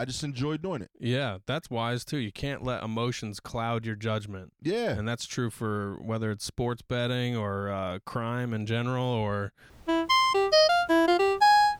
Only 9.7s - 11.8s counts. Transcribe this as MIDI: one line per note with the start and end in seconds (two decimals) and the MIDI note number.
9.88 10.02 64
10.09 10.33 84
10.34 10.47 67
10.52 10.65 75
10.69 10.82 77
10.89 11.05 64
11.08 11.15 65
11.19 11.34 67
11.41 11.69 80